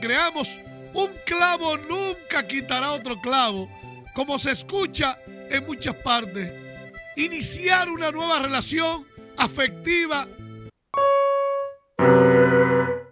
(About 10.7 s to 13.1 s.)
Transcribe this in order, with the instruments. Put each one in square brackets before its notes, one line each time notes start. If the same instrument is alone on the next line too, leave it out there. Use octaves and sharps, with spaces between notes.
[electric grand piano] C#5 C#6
[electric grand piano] F#2 C3 B3 [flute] B4